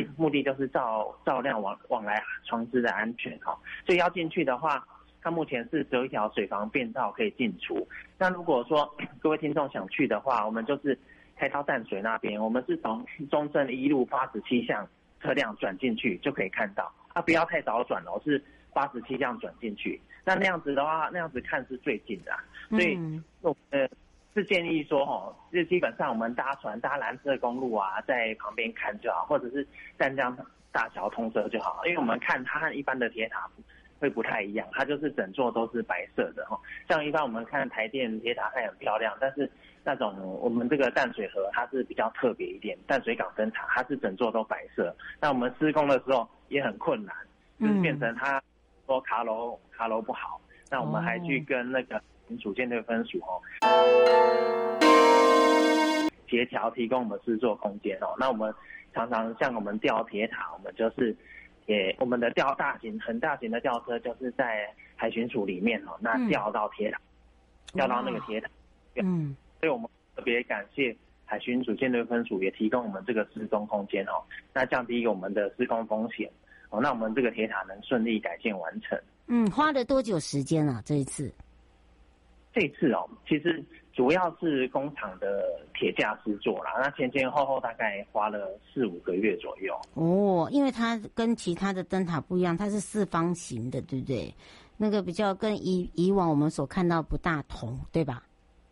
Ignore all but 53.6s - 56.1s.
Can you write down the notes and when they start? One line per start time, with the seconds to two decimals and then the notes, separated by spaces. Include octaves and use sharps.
53.62 B2 A3 A4 G5
54.06 A#3 A5
54.81 A#3 C4 D#4 D5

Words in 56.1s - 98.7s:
协调，提供我们制作空间哦。那我们常常像我们吊铁塔，我们就是也我们的吊大型很大型的吊车就是在海巡署里面哦，那吊到铁塔，吊到那个铁塔。嗯，所以我们特别感谢。海巡署舰队分署也提供我们这个施工空间哦，那降低我们的施工风险哦，那我们这个铁塔能顺利改建完成。嗯，花了多久时间啊？这一次？这一次哦，其实主要是工厂的铁架制作啦，那前前后后大概花了四五个月左右。哦，因为它跟其他的灯塔不一样，它是四方形的，对不对？那个比较跟以以往我们所看到不大同，对吧？